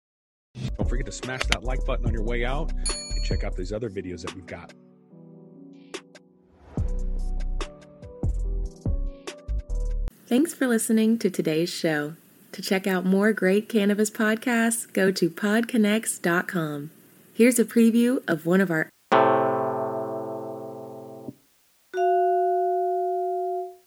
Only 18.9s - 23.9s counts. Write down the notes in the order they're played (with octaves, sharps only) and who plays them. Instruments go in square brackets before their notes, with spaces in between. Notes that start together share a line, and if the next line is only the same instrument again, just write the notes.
[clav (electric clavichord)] A2 C3 A3
[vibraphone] F#4 F5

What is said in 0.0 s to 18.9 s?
forget to smash that like button on your way out and check out these other videos that we've got. Thanks for listening to today's show. To check out more great cannabis podcasts, go to podconnects.com. Here's a preview of one of our